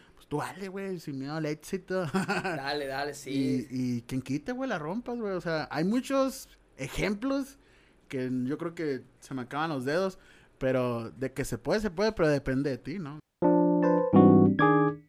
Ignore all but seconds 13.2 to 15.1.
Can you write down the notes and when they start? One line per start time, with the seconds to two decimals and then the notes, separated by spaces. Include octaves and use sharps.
13.42 F3 D4
13.83 B4 C5 A5
14.13 G#2 E3 G3 C4 D4 F#4
14.59 D#3 D4 G#4 D6 G#6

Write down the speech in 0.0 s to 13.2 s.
Pues tú dale, güey, sin miedo al éxito. dale, dale, sí. Y, y quien quite, güey, la rompas, güey. O sea, hay muchos ejemplos que yo creo que se me acaban los dedos. Pero de que se puede, se puede, pero depende de ti, ¿no?